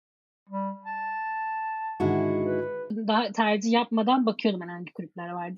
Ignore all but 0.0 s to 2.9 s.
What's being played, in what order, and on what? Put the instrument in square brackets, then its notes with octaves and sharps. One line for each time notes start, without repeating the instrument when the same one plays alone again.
[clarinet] G3
A5
[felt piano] G#2 D3 D#3 [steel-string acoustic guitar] G#3 E4 F#4
[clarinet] B4